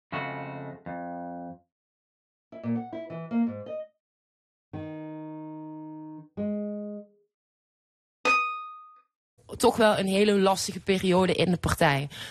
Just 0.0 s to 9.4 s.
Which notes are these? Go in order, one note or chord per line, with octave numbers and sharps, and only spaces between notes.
F2 C#3 G#3 A3 F#4
F2
E4
A#2
F#5
E4
E3
A#3
G#2
D#5
D#3
G#3
D#6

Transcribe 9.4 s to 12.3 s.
toch wel een hele lastige periode in de partij.